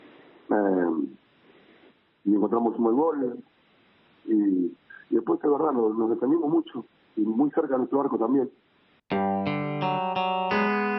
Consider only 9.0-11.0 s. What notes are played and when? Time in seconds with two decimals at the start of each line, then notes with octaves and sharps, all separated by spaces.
9.12 G2 G3 G4
9.47 D3
9.82 F#3
10.16 F#3
10.51 G#3 B3 G#4